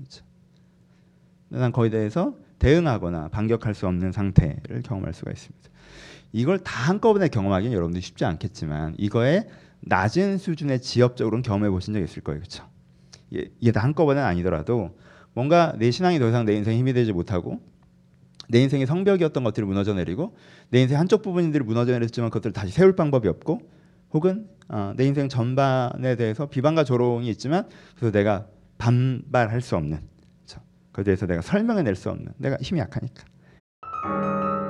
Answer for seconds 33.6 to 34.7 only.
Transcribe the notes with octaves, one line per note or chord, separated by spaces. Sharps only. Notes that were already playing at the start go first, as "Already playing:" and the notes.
E6
D#6
G2 D#3 G#3 C#4 C#6
D#6
E6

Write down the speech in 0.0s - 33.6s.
그렇죠? 난 거기에 대해서 대응하거나 반격할 수 없는 상태를 경험할 수가 있습니다. 이걸 다 한꺼번에 경험하기는 여러분들 쉽지 않겠지만 이거에 낮은 수준의 지엽적으로는 경험해 보신 적 있을 거예요. 그렇죠? 이게 다 한꺼번에는 아니더라도 뭔가 내 신앙이 더 이상 내 인생에 힘이 되지 못하고 내 인생의 성벽이었던 것들이 무너져 내리고 내 인생 한쪽 부분들이 무너져 내렸지만 그것들을 다시 세울 방법이 없고 혹은 어, 내 인생 전반에 대해서 비방과 조롱이 있지만 그래서 내가 반발할 수 없는 그렇죠? 그에 대해서 내가 설명해 낼 수 없는 내가 힘이 약하니까